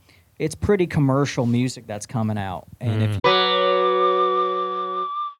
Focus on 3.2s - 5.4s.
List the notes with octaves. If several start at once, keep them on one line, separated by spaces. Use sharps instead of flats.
F#3 B4 D6